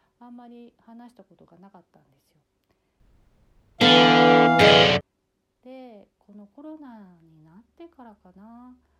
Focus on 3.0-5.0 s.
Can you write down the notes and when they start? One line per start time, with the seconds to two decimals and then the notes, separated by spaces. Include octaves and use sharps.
3.81 D3 E3 B3 F5
4.59 F#2 D3 G#4 D#5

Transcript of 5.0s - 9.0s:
でこのコロナになってからかな、